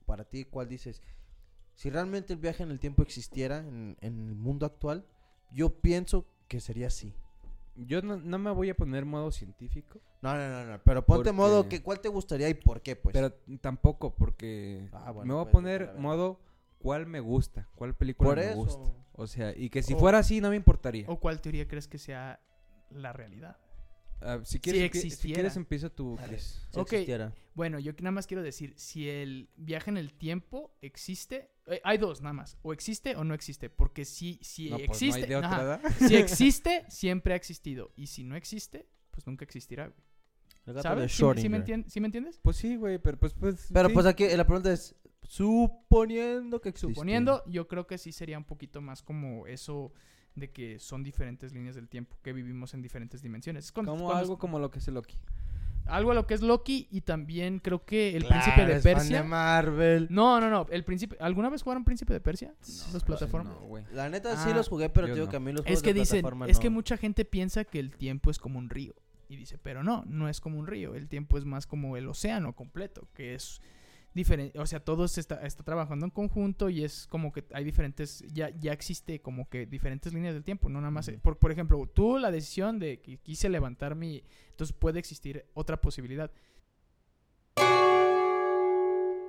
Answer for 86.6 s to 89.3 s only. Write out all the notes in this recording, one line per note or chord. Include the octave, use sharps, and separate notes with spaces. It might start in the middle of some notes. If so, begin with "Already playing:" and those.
F#4 G#4 D5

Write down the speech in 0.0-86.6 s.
Para ti, ¿cuál dices? Si realmente el viaje en el tiempo existiera en, en el mundo actual, yo pienso que sería así. Yo no, no me voy a poner modo científico, No, no, no, no. Pero ponte Porque- modo, que, ¿cuál te gustaría y por qué, pues? pero tampoco porque Ah, bueno, me voy a pues, poner a modo cuál me gusta, cuál película Por me eso. gusta. O sea, y que si O- fuera así no me importaría. ¿O cuál teoría crees que sea la realidad? Ah, si, quieres, si existiera. quieres empieza Dale. Chris. Si Ok. existiera. Bueno, yo nada más quiero decir, si el viaje en el tiempo existe, eh, hay dos nada más, o existe o no existe, porque si, si No, pues no existe, hay de otra, ajá, ¿verdad? si existe, siempre ha existido, y si no existe, pues nunca existirá, güey. El gato de ¿Sabes? ¿Sí, me- sí me Schrödinger. entien- sí me entiendes? Pues sí, güey, pero pues... pues Pero sí. pues aquí la pregunta es, suponiendo que existe. Suponiendo, yo creo que sí sería un poquito más como eso de que son diferentes líneas del tiempo, que vivimos en diferentes dimensiones. Cuando- Como cuando- algo como lo que es el Loki. algo a lo que es Loki y también creo que el Claro, príncipe de Persia. de Marvel. No, no, no, el príncipe, ¿alguna vez jugaron príncipe de Persia? Las plataformas. No. La neta sí Ah, los jugué, pero digo no. que a mí los Es que de dicen, plataforma es no. que mucha gente piensa que el tiempo es como un río. Y dice, pero no, no es como un río. El tiempo es más como el océano completo, que es diferente. O sea, todo se está, está trabajando en conjunto y es como que hay diferentes, ya, ya existe como que diferentes líneas del tiempo. No nada más, Ujú. por, por ejemplo, tú la decisión de que quise levantar mi... Entonces puede existir otra posibilidad.